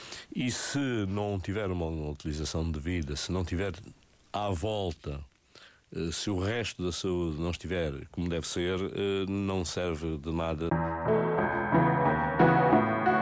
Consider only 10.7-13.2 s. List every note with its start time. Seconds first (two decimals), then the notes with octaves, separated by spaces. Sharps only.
10.71 E2
11.05 B2 A3
11.38 C#2
11.72 C#3 E3 B3
12.05 D#2
12.39 C#3 E3 B3 F#4
12.72 A2
13.06 F#4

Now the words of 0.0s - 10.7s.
e se não tiver uma, utilização devida, se não tiver à volta se o resto da saúde não estiver como deve ser, eh, não serve de nada